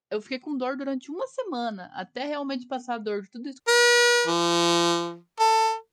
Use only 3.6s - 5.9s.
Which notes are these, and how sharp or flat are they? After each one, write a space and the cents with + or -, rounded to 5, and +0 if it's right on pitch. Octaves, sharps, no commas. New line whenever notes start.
B4 -45
F3 -35
A4 +20